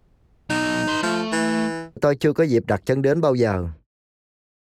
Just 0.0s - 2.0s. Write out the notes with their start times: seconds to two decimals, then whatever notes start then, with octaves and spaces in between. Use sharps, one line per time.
0.50 B2 F#3 D#4
0.88 B4 C6
1.03 F3 A3
1.32 E3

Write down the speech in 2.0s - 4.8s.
tôi chưa có dịp đặt chân đến bao giờ.